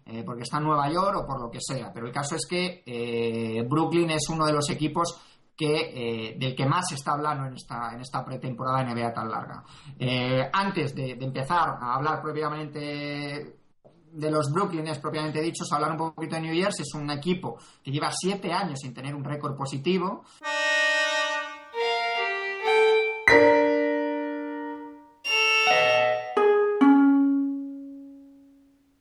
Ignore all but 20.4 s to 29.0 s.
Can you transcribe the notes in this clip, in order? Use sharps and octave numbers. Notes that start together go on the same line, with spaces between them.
D4 D#4
A#4 F5
G4
A4 G5
D4 A#4 B6
A4 F7
D#5 F#5
G#4
C#4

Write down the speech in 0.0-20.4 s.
porque está en Nueva York o por lo que sea. Pero el caso es que Brooklyn es uno de los equipos del que más se está hablando en esta, en esta pretemporada NBA tan larga. Antes de, de empezar a hablar propiamente de los Brooklyners propiamente dichos, hablar un poquito de New Year's, es un equipo que lleva siete años sin tener un récord positivo